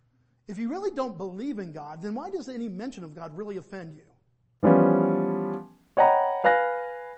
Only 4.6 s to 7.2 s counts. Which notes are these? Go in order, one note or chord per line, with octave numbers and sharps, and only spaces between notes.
E3 F3 G3 B3 C#4
C#5 D#5 F#5 G5 A#5 B5
B4 F5 G#5 F#6 A#6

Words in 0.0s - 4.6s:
If you really don't believe in God, then why does any mention of God really offend you?